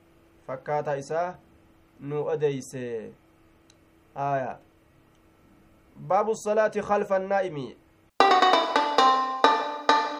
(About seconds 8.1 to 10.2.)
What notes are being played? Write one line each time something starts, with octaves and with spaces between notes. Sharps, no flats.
G4
F#4
F#4
E4
D4
C4
D4
D4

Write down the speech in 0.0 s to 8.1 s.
فكات إسا نو أديس آية. باب الصلاة خلف النائم.